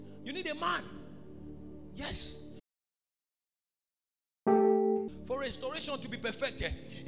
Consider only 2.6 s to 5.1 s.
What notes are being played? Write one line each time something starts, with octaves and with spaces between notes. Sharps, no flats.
A3 G4 A4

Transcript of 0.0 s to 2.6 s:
You need a man. Yes.